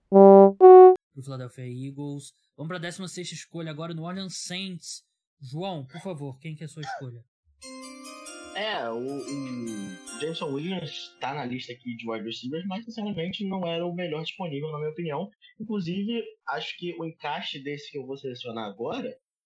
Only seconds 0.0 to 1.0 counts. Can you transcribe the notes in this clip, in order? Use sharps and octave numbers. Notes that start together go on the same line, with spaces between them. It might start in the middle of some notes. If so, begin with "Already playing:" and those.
G3
F#4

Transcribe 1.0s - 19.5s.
pro Philadelphia Eagles. Vamos pra 16 escolha agora no Orleans Saints. João, por favor, quem que é a sua escolha? É, o, o Jameson Williams tá na lista aqui de wide receivers, mas sinceramente não era o melhor disponível, na minha opinião. Inclusive, acho que o encaixe desse que eu vou selecionar agora